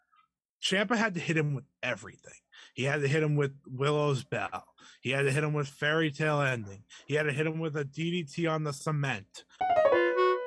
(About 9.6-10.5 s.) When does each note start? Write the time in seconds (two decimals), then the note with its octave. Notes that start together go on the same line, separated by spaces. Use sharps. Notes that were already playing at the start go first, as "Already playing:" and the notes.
9.61 F#5
9.70 F5
9.76 D#5
9.85 C#5
9.92 F4 B4
10.16 F#4